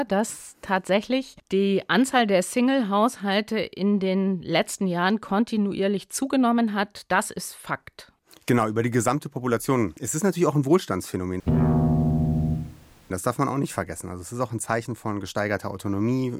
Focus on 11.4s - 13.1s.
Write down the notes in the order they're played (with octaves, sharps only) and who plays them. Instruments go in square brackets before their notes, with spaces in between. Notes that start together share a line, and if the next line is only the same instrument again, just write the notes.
[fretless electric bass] F1 D#2 B2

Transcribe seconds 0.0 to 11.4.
dass tatsächlich die Anzahl der Single-Haushalte in den letzten Jahren kontinuierlich zugenommen hat, das ist Fakt. Genau, über die gesamte Population. Es ist natürlich auch ein Wohlstandsphänomen,